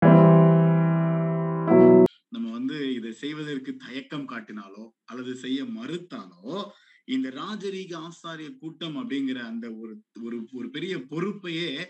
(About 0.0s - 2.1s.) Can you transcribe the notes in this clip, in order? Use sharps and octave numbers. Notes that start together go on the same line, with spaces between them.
E3 G3 C4
B2 F#3 B3 E4